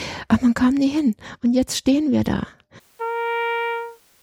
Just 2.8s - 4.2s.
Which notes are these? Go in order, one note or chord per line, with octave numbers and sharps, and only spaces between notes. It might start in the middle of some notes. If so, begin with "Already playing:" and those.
A#4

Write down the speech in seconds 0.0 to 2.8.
aber man kam nie hin. Und jetzt stehen wir da.